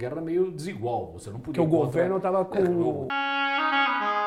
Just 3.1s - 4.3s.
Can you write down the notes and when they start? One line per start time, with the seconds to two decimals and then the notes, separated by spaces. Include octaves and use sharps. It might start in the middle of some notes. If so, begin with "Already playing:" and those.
Already playing: C#4
3.59 D#4
3.72 C#4
3.87 B3
4.00 G#3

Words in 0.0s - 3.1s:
guerra meio desigual, você não podia... Que o governo estava com...